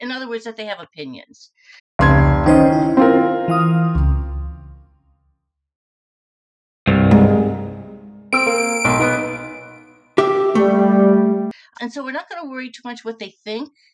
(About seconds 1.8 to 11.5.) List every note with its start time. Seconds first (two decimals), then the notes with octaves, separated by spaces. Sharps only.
1.99 F1 C#2 C#3 C6 G#6
2.46 D#3 C#4 D#4 C5 D#5
2.72 E4
2.97 C4 F4 A#4
3.48 E3 F5 D#6
3.95 C#2
6.87 C2 G2
7.11 G#2
8.33 C4 E6 D7
8.46 A#3
8.85 B1 C6
8.99 B3 D#4
10.18 G4 E5
10.55 G3 A3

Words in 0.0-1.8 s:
In other words, that they have opinions.